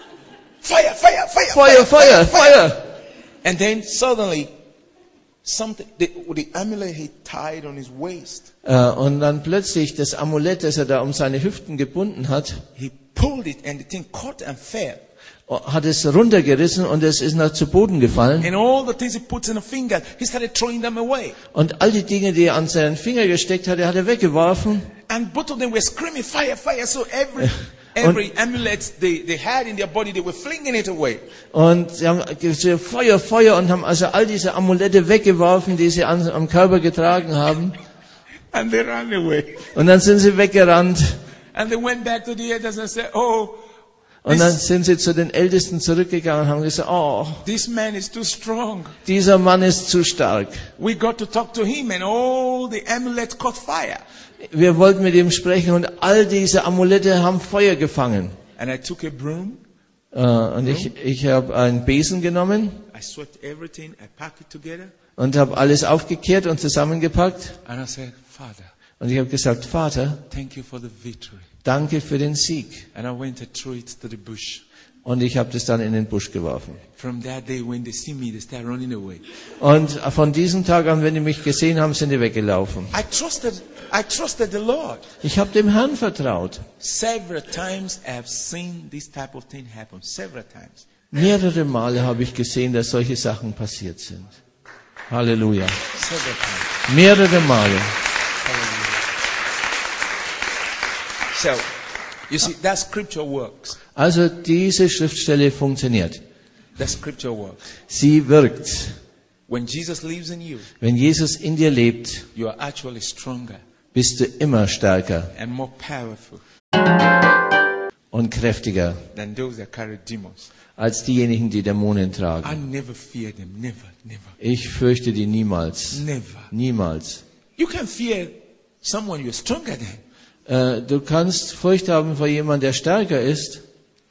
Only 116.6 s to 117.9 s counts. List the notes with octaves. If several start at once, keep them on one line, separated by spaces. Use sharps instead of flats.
F#3 G#3 F#4
F3
C#4 F4 A4 A#4 C5
G4 B4 C5 D5
A#4 D5 G5